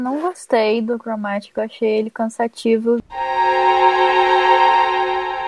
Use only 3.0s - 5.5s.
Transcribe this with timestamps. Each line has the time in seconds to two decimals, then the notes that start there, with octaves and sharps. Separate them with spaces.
3.14 F#4 A4 C5 G5 G#5 A#5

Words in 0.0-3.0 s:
não gostei do cromático, eu achei ele cansativo